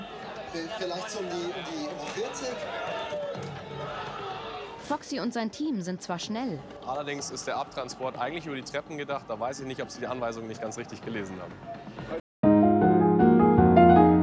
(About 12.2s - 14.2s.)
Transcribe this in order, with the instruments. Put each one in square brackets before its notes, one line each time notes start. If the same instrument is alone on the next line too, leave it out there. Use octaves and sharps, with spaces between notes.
[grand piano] G#2 [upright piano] D#4 D#5
[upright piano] F4 F5
[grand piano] F3 [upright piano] F#4 F#5
[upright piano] G#4 G#5
[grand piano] A#3 [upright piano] F#4 F#5
[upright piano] G#4 G#5
[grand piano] F2 [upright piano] F#4 F#5
[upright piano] F4 F5
F#5
[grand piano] D#4 [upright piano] G#4 G#5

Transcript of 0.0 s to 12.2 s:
Vielleicht so um die, um die 40. Foxy und sein Team sind zwar schnell. Allerdings ist der Abtransport eigentlich über die Treppen gedacht. Da weiß ich nicht, ob Sie die Anweisung nicht ganz richtig gelesen haben.